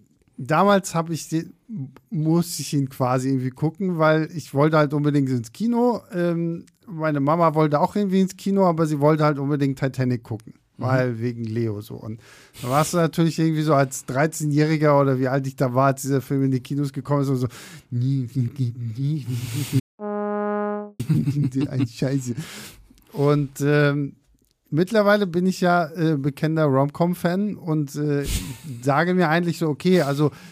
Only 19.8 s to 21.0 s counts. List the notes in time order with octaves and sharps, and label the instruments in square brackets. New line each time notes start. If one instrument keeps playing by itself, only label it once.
[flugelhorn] G#3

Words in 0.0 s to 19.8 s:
damals habe ich den, musste ich ihn quasi irgendwie gucken, weil ich wollte halt unbedingt ins Kino. Ähm, meine Mama wollte auch irgendwie ins Kino, aber sie wollte halt unbedingt Titanic gucken. Mhm. Weil wegen Leo so. Und da warst du natürlich irgendwie so als 13-Jähriger oder wie alt ich da war, als dieser Film in die Kinos gekommen ist und so, nie, nie, nie,